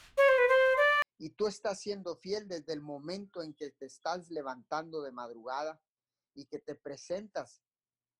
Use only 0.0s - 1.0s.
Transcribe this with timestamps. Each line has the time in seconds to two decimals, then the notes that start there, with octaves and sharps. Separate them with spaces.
0.18 C#5
0.29 C5
0.38 B4
0.48 C5
0.77 D5